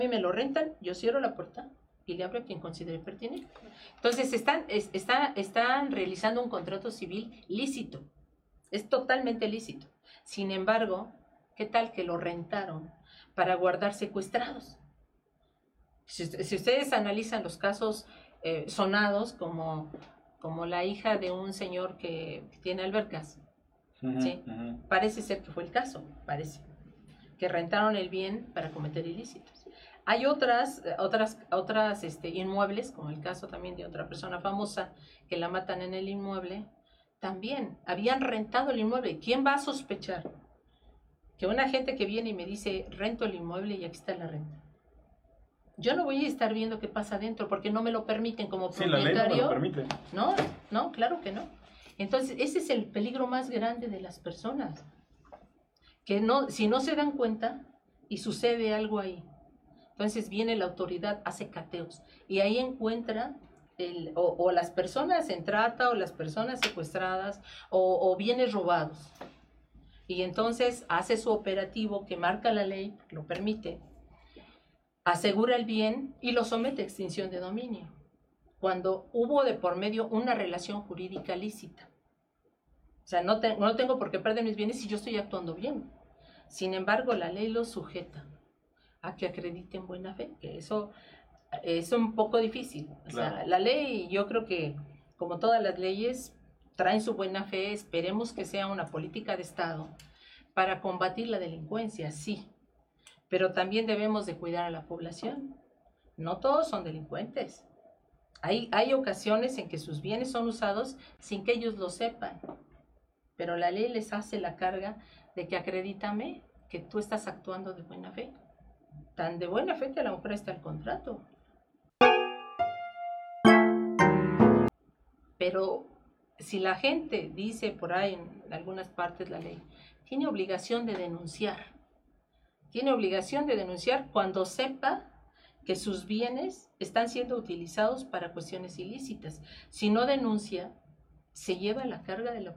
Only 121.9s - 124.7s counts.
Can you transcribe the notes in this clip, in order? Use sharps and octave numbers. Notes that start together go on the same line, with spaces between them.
B3 F#4 A4 G5 G#5 D6 D#7 F7
F5
A3 F4 E5 G#5 C#6 G6
D#2 F#3 G3 G5 A#5 C6
D#1 A3 B3 F4 G#4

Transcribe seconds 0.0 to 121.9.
mí me lo rentan, yo cierro la puerta y le abro a quien considere pertinente. Entonces están, es- está- están realizando un contrato civil lícito, es totalmente lícito. Sin embargo, ¿qué tal que lo rentaron para guardar secuestrados? Si, ust- si ustedes analizan los casos eh, sonados como, como la hija de un señor que, que tiene albercas, Sí. parece ser que fue el caso, parece, que rentaron el bien para cometer ilícitos. Hay otras, eh, otras, otras este, inmuebles, como el caso también de otra persona famosa que la matan en el inmueble, también habían rentado el inmueble. ¿Quién va a sospechar que una gente que viene y me dice rento el inmueble y aquí está la renta? Yo no voy a estar viendo qué pasa adentro porque no me lo permiten como Sí, la ley no me propietario. lo permite. No, no, claro que no. Entonces, ese es el peligro más grande de las personas. Que no, si no se dan cuenta y sucede algo ahí, entonces viene la autoridad, hace cateos y ahí encuentra o las personas en trata o las personas secuestradas o, o bienes robados. Y entonces hace su operativo que marca la ley, lo permite, asegura el bien y lo somete a extinción de dominio cuando hubo de por medio una relación jurídica lícita. O sea, no, te- no tengo por qué perder mis bienes si yo estoy actuando bien. Sin embargo, la ley los sujeta a que acrediten buena fe, que eso es un poco difícil. O sea, Claro. la ley, yo creo que, como todas las leyes, traen su buena fe. Esperemos que sea una política de Estado para combatir la delincuencia, sí. Pero también debemos de cuidar a la población. No todos son delincuentes. Hay, hay ocasiones en que sus bienes son usados sin que ellos lo sepan, pero la ley les hace la carga de que acredítame que tú estás actuando de buena fe. Tan de buena fe que a lo mejor está el contrato.